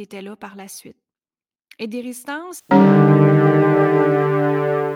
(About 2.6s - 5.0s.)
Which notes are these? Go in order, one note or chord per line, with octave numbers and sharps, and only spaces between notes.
D3 D#3 G3 C#4 G4 C#5